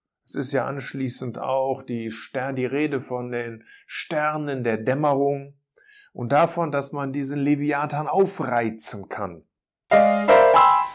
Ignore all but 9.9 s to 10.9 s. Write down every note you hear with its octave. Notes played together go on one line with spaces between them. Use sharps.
G#3 D5 D#5 F5
A#4 C5 D5 E5 F5 B5
G5 G#5 B5 C6 E6